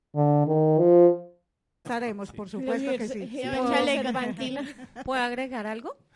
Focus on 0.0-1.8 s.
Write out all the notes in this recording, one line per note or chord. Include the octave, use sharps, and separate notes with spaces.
D3
D#3
F3